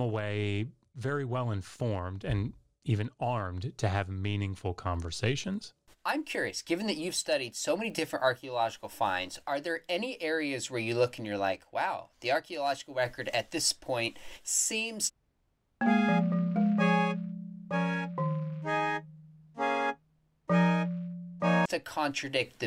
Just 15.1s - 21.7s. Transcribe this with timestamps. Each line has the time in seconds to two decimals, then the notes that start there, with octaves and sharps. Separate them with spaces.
15.81 A#3
15.86 G#3 G#4 F5 G#5
16.08 F3
16.32 F3
16.56 G#3
16.78 F3 G#4 C#5 G#5
17.71 F3 C#4 A#4 C#5 G#5
18.18 D#3
18.64 D#4 G#4 D#5 G#5
19.57 A#3 C#4 G#4 F5 G#5
20.50 F3 D#4 A#4 D#5 G#5
21.42 F3 A#3 D#4 C#5 G#5